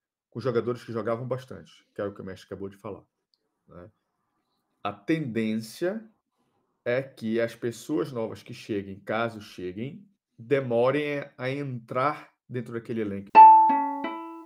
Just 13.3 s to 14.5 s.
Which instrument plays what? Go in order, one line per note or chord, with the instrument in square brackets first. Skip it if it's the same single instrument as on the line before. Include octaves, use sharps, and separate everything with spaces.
[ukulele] E4 A5
C#4
E4